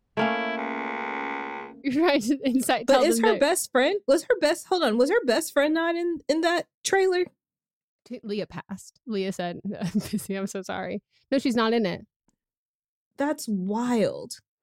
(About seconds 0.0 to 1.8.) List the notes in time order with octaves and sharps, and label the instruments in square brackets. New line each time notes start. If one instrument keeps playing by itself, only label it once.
[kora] A3 A#3 C#4 [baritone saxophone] E4
[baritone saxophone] C#2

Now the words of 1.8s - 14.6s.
You're trying to incite. but is her that- best friend? Was her best? Hold on. Was her best friend not in in that trailer? Leah passed. Leah said, "I'm busy. I'm so sorry." No, she's not in it. That's wild.